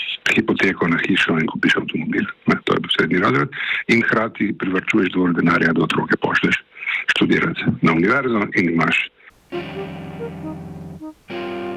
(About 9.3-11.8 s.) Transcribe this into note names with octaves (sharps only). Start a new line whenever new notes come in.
F2 D#3 G3 C#4 F4
G4
A#4
D#4
D#4
G3 C4 F4 G4 A#4 C#5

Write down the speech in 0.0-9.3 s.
hipoteko na hišo in kupiš avtomobil. Ne? To je bil srednji razred. In hkrati privrčuješ dovolj denarja, da otroke pošleš študirati na univerzo in imaš